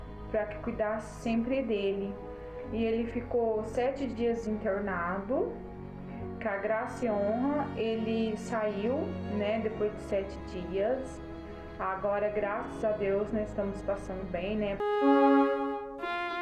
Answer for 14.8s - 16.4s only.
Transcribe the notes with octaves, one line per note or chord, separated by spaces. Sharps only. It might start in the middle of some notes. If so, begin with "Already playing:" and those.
Already playing: G#4
C#4
F4